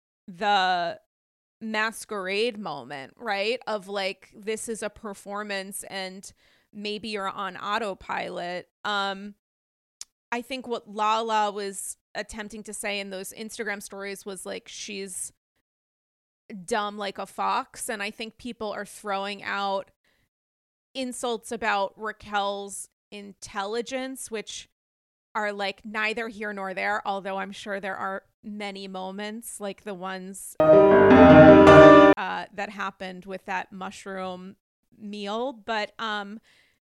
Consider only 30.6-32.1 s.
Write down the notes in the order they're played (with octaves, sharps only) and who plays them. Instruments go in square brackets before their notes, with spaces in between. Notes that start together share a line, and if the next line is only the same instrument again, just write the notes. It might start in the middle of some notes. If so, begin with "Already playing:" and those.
Already playing: [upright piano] D#3 D#4 D#5
G3
G1
F2
D#3
G3
D#3 D4 D5
G3